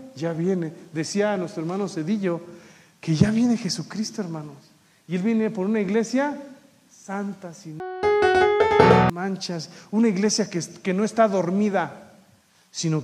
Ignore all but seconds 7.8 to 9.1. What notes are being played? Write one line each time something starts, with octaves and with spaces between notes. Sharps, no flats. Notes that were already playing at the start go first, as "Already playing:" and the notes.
Already playing: F#4
G#4
F#4
F#4
G#4
A4
G#4
E2 B2 F#3 A4
A4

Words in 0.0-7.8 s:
ya viene. Decía a nuestro hermano Cedillo que ya viene Jesucristo, hermanos. Y Él viene por una iglesia santa, sin